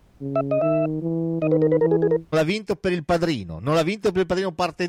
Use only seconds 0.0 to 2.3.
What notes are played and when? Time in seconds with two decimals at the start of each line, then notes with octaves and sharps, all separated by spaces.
0.21 C#3
0.36 E5
0.51 D#5
0.61 D#3 E5
1.02 E3
1.42 D#3 D#5
1.52 B4
1.62 A#4
1.72 B4
1.81 E3 A#4
1.91 G#4
2.02 G#4
2.11 A#4